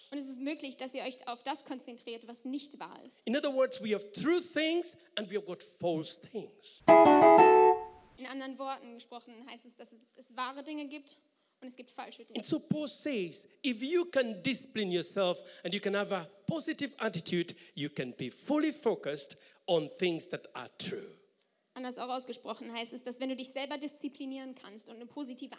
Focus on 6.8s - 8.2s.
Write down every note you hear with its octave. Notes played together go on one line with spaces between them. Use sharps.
E4 G#4
D4 F#4
E4 G#4
F#4 A4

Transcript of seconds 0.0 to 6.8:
Und es ist möglich, dass ihr euch auf das konzentriert, was nicht wahr ist. In other words, we have true things and we have got false things.